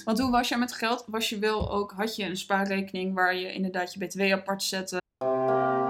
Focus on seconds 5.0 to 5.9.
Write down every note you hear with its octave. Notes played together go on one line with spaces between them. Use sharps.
C3 G4
A#3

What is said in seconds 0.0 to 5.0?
Want hoe was je met geld? Was je wel ook, had je een spaarrekening waar je inderdaad je BTW apart zette